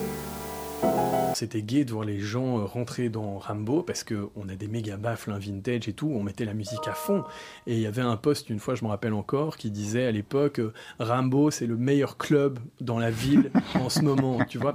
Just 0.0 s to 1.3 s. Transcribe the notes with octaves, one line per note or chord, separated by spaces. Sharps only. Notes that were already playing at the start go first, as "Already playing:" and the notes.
Already playing: D2 D3 G3 A#3
C2 C3 F3 G#3 E5 F#5
F#5 G#5
E5 F#5